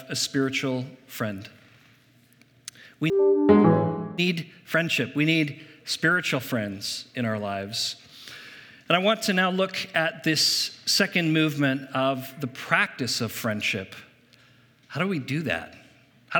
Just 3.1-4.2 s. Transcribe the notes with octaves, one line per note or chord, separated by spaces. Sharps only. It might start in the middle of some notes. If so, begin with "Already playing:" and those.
Already playing: G4
D4
D4
F#3 G#3
A2 E3